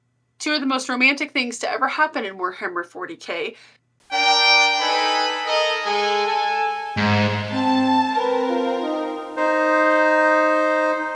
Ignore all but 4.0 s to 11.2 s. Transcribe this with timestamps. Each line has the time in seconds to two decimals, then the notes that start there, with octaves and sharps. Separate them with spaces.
4.12 D4 A#4 G5
4.80 D#4 A4 B4 G#5 B5
5.45 A4 A#4 D#5
5.85 G#3 G#4 A4 G#5
6.26 A4 G#5
6.97 G#2
7.51 C4 A5
8.16 C4 A#4 B4
8.49 F4
8.82 D#4
9.37 D#4 C5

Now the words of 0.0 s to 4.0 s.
two of the most romantic things to ever happen in Warhammer 40k,